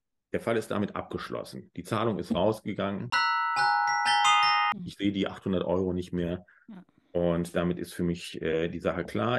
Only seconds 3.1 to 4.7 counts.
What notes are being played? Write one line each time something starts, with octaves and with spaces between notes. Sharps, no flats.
A#5 B5 E6 F#6 B6
G#5 A#5 B5 F#6
B6
G#5 A#5 G6 A6 B6 G7
C6 D#6 C7 D#7 F7 G7
A#6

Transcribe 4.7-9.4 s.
Mhm. Ich sehe die 800 Euro nicht mehr. Und damit ist für mich äh, die Sache klar.